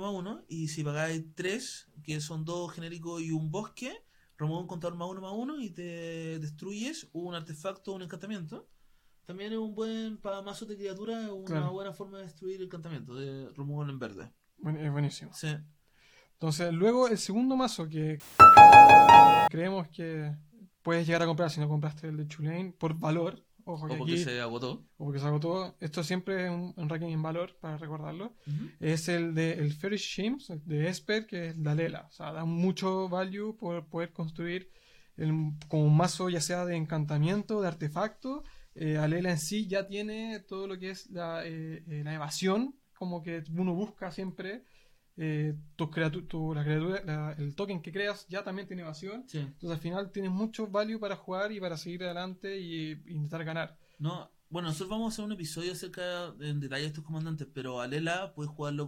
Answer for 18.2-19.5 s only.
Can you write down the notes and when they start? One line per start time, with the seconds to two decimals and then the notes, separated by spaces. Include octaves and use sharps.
18.40 E6
18.57 G#5
18.73 G#5
18.89 G#5
19.09 A#5
19.14 G#5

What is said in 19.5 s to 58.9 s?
creemos que puedes llegar a comprar si no compraste el de Chulane por valor o porque se agotó. O porque se agotó. Esto siempre es un, ranking en valor, para recordarlo. Es el de el Fairy Shims, de Esper, que es la Lela. O sea, da mucho value por poder construir como un mazo ya sea de encantamiento, de artefacto. Eh, Alela en sí ya tiene todo lo que es la, eh, eh, la evasión, como que uno busca siempre eh, tu tu, la criatura, el token que creas ya también tiene evasión. Entonces al final tienes mucho value para jugar y para seguir adelante y, intentar ganar. No, bueno, nosotros vamos a hacer un episodio acerca en detalle de estos comandantes, pero Alela puedes jugarlo